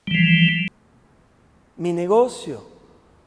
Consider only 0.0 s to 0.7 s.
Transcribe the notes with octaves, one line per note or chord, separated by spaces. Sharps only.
E3 F3 G3